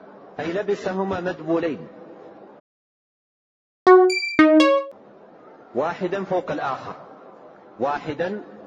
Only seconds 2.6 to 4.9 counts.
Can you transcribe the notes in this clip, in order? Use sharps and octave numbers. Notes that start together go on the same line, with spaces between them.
F#4
D7
D#4
C#5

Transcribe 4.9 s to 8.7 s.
واحدا فوق الآخر واحدا